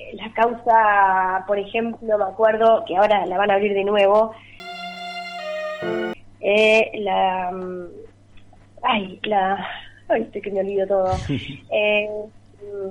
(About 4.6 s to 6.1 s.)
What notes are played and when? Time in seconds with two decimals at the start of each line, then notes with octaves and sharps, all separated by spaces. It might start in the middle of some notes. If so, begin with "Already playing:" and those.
Already playing: F#3 F5
4.95 F5
5.38 D#5
5.82 F3 A3 F#5